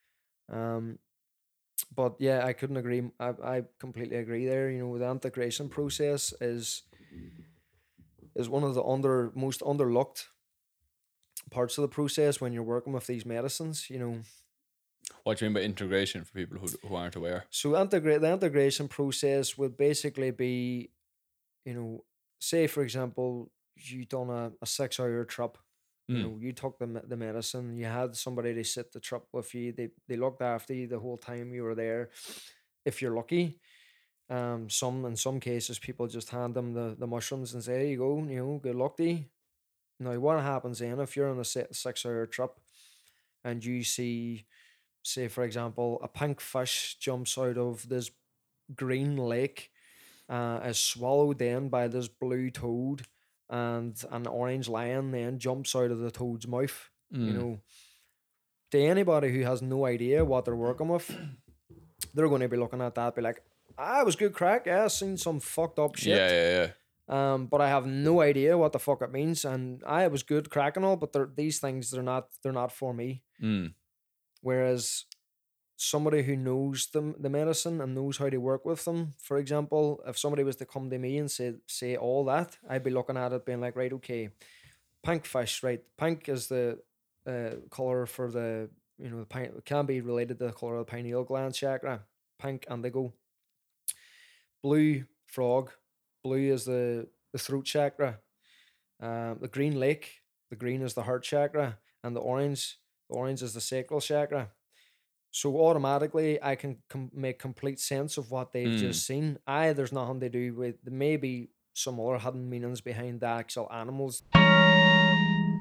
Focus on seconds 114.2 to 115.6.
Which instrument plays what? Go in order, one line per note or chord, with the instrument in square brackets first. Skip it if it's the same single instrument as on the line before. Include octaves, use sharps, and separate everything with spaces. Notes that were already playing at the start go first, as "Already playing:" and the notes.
[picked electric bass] E3 G3 G#3 [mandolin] C#4 [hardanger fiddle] A#5